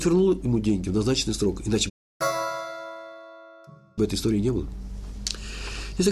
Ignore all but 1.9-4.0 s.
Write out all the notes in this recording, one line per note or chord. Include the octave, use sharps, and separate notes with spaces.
E4 C#5 F5 B5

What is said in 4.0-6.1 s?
бы этой истории не было. Есть